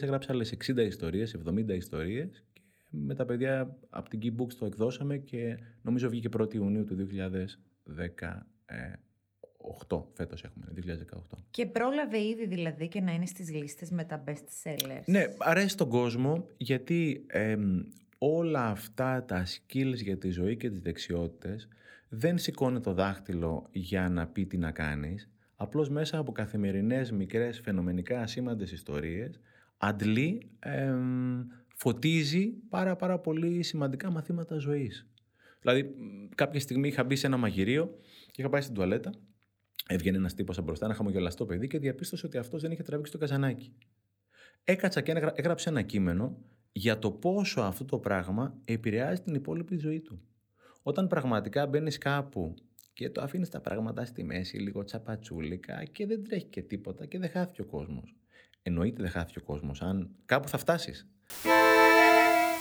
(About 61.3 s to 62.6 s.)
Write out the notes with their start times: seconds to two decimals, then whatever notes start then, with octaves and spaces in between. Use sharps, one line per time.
61.46 E4 A4 C5
61.97 F5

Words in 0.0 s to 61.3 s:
έγραψα άλλες 60 ιστορίες, 70 ιστορίες με τα παιδιά από την Keybooks το εκδώσαμε και νομίζω βγήκε 1η Ιουνίου του 2018. Φέτος έχουμε, 2018. Και πρόλαβε ήδη δηλαδή και να είναι στις λίστες με τα best sellers. Ναι, αρέσει τον κόσμο γιατί όλα αυτά τα skills για τη ζωή και τις δεξιότητες δεν σηκώνει το δάχτυλο για να πει τι να κάνεις. Απλώς μέσα από καθημερινές μικρές φαινομενικά ασήμαντες ιστορίες αντλεί φωτίζει πάρα πάρα πολύ σημαντικά μαθήματα ζωής. Δηλαδή κάποια στιγμή είχα μπει σε ένα μαγειρίο και είχα πάει στην τουαλέτα Έβγαινε ένας τύπος από μπροστά, ένα χαμογελαστό παιδί και διαπίστωσε ότι αυτός δεν είχε τραβήξει το καζανάκι. Έκατσα και έγραψε ένα κείμενο για το πόσο αυτό το πράγμα επηρεάζει την υπόλοιπη ζωή του. Όταν πραγματικά μπαίνεις κάπου και το αφήνεις τα πράγματα στη μέση, λίγο τσαπατσούλικα και δεν τρέχει και τίποτα και δεν χάθηκε ο κόσμος. Εννοείται δεν χάθηκε ο κόσμος. Αν κάπου θα φτάσεις.